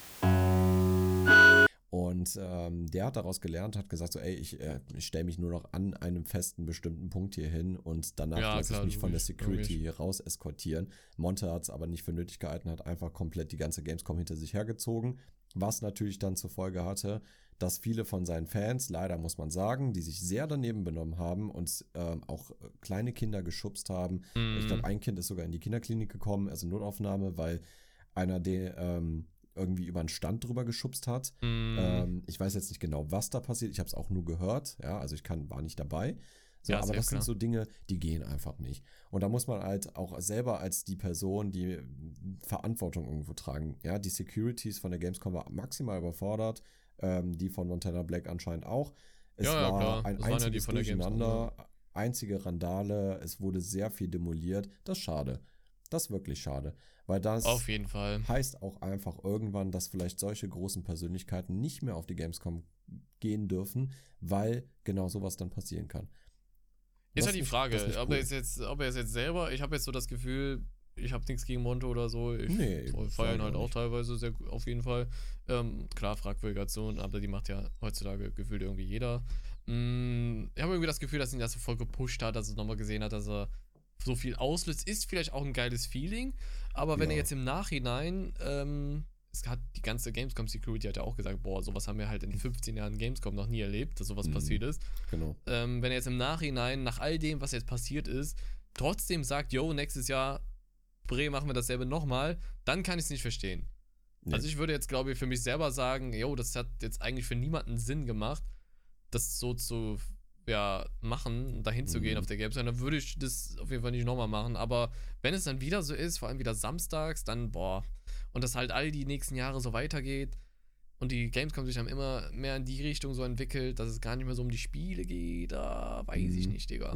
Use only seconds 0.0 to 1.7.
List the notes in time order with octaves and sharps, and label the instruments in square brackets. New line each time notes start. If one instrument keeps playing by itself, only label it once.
[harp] F#2
[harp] C#4 E4 G#4 [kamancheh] F#6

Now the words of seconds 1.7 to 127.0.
Und ähm, der hat daraus gelernt, hat gesagt so, ey, ich, äh, ich stelle mich nur noch an einem festen bestimmten Punkt hier hin und danach Ja, lasse ich mich von der Security logisch. hier raus eskortieren. Monte hat es aber nicht für nötig gehalten, hat einfach komplett die ganze Gamescom hinter sich hergezogen, was natürlich dann zur Folge hatte, dass viele von seinen Fans, leider muss man sagen, die sich sehr daneben benommen haben und ähm, auch äh, kleine Kinder geschubst haben. Mhm. Ich glaube, ein Kind ist sogar in die Kinderklinik gekommen, also Notaufnahme, weil einer den ähm, irgendwie über einen Stand drüber geschubst hat. Mhm. Ähm, ich weiß jetzt nicht genau, was da passiert. Ich habe es auch nur gehört. Ja, also ich kann, war nicht dabei. So, Ja, aber das sind klar. so Dinge, die gehen einfach nicht. Und da muss man halt auch selber als die Person, die Verantwortung irgendwo tragen. Ja, die Securities von der Gamescom war maximal überfordert. Ähm, die von Montana Black anscheinend auch. Es Ja, ja, war klar. ein Das waren ja die einziges von der Gamescom, Durcheinander, einzige Randale. Es wurde sehr viel demoliert. Das ist schade. Das ist wirklich schade. Weil das Auf jeden Fall. heißt auch einfach irgendwann, dass vielleicht solche großen Persönlichkeiten nicht mehr auf die Gamescom gehen dürfen, weil genau sowas dann passieren kann. Ist Das halt die Frage, nicht ob cool. er es jetzt, ob er es jetzt selber, ich habe jetzt so das Gefühl, ich habe nichts gegen Monte oder so. Ich Nee, fe- ich feiern auch halt auch nicht. teilweise sehr auf jeden Fall. Ähm, klar, fragwürdige Aktion, aber die macht ja heutzutage gefühlt irgendwie jeder. Mm, ich habe irgendwie das Gefühl, dass ihn das so voll gepusht hat, dass er nochmal gesehen hat, dass er so viel auslöst. Ist vielleicht auch ein geiles Feeling, aber wenn Ja. er jetzt im Nachhinein, ähm, es hat die ganze Gamescom Security hat ja auch gesagt, boah, sowas haben wir halt in 15 Jahren Gamescom noch nie erlebt, dass sowas Mhm. passiert ist Genau. ähm, wenn er jetzt im Nachhinein, nach all dem, was jetzt passiert ist, trotzdem sagt, yo, nächstes Jahr, Bre, machen wir dasselbe nochmal, dann kann ich es nicht verstehen. Nee. Also ich würde jetzt, glaube ich, für mich selber sagen, yo, das hat jetzt eigentlich für niemanden Sinn gemacht, das so zu ja, machen, dahin zu Mhm. gehen auf der Gamescom, dann würde ich das auf jeden Fall nicht nochmal machen. Aber wenn es dann wieder so ist, vor allem wieder samstags, dann boah. Und das halt all die nächsten Jahre so weitergeht und die Gamescom sich dann immer mehr in die Richtung so entwickelt, dass es gar nicht mehr so um die Spiele geht, da weiß ich Mhm. nicht, Digga.